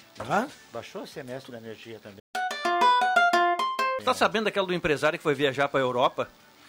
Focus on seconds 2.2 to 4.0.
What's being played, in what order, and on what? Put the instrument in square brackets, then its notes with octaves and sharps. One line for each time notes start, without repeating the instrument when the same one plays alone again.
[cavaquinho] F#5
D5
F4
B4
F#5
F5
F4
C6
C5